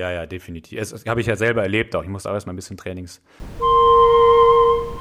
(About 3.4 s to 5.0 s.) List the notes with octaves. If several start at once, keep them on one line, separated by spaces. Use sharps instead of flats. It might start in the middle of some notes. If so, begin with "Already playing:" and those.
A#4 C6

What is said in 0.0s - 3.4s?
Ja, ja, definitiv. Das, das habe ich ja selber erlebt auch. Ich musste auch erstmal ein bisschen Trainings-